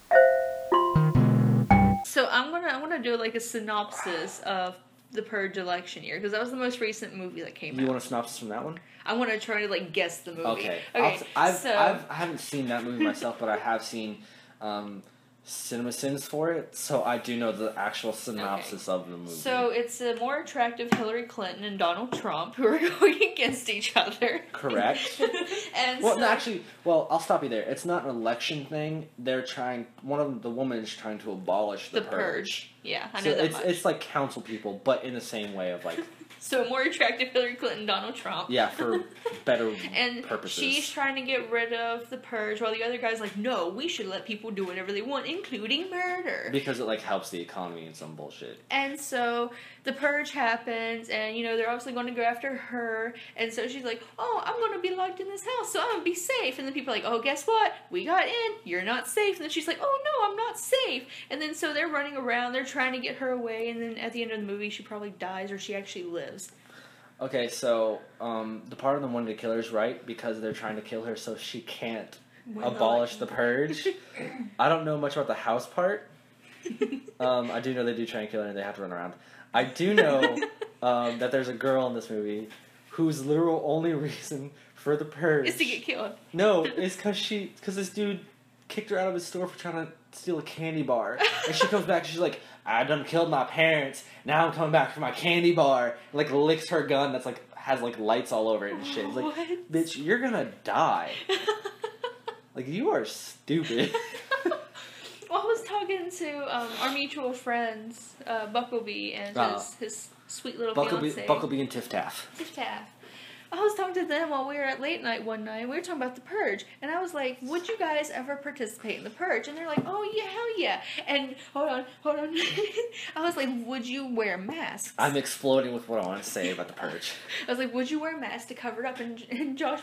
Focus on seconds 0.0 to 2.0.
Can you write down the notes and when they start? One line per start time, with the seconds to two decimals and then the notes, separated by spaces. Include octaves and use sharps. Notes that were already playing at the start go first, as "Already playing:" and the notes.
0.11 C5 E5 F5
0.72 F4 C6
0.95 D#3
1.15 B2 D3 G#3
1.71 B1 G2 G3 G5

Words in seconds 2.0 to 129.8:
So I'm gonna I'm gonna do like a synopsis of the Purge election year because that was the most recent movie that came You out. You want a synopsis from that one? I want to try to like guess the movie. Okay. Okay. I'll I've, so I've, I haven't seen that movie myself, but I have seen um, CinemaSins for it, so I do know the actual synopsis of the movie. so it's a more attractive Hillary Clinton and Donald Trump who are going against each other. Correct. and well, so, no, actually, well, I'll stop you there. It's not an election thing. They're trying. One of the woman is trying to abolish the, the purge. Yeah, I So know that it's much. it's like council people, but in the same way of like so more attractive Hillary Clinton, Donald Trump. yeah, for better And purposes. she's trying to get rid of the purge, while the other guy's like, "No, we should let people do whatever they want, including murder. Because it like helps the economy and some bullshit. And so the purge happens, and you know they're obviously going to go after her. And so she's like, "Oh, I'm going to be locked in this house, so I'm gonna be safe." And then people are like, "Oh, guess what? We got in. You're not safe." And then she's like, "Oh no, I'm not safe." And then so they're running around, they're trying to get her away, and then at the end of the movie, she probably dies or she actually lives. Okay, so um, the part of them wanted to kill her is right because they're trying to kill her so she can't abolish the purge. I don't know much about the house part. Um, I do know they do try and kill her and they have to run around. I do know um, that there's a girl in this movie whose literal only reason for the purge Is to get killed. no, it's because she because this dude kicked her out of his store for trying to steal a candy bar, and she comes back. and She's like, "I done killed my parents. Now I'm coming back for my candy bar." And, like licks her gun that's like has like lights all over it and shit. It's like, What? bitch, you're gonna die. Like you are stupid. Well, I was talking to um, our mutual friends, uh, Buckleby and Oh. his, his sweet little Buckleby, fiance, Buckleby and Tiff Taff. Tiff Taff. I was talking to them while we were at late night one night. We were talking about the purge, and I was like, "Would you guys ever participate in the purge?" And they're like, "Oh yeah, hell yeah!" And hold on, hold on. I was like, "Would you wear masks?" I'm exploding with what I want to say about the purge. I was like, "Would you wear a mask to cover it up?" And, and Josh